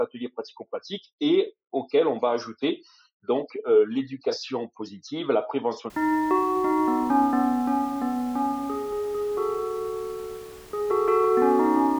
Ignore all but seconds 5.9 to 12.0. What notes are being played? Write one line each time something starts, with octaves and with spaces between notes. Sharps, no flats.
D#4
F#4
D#4
B3
C#4
B3
C#4
B3
C#4
G#4
G#4
G#4
F#4 A4
G#4
F#4 A4
F#4 A4
F#4
B3
C#4
D#4
C#4